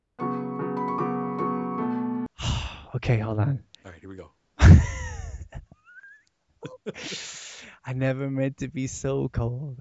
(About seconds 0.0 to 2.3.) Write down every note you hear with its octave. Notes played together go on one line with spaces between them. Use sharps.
C#3 F#3 B3 C#6
C#3 F#3 B3
B5
C#6
C#3 F#3 B3 D6
C#3 F#3 B3 C#6
B2 A3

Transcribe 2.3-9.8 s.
Okay, hold on. All right, here we go. I never meant to be so cold.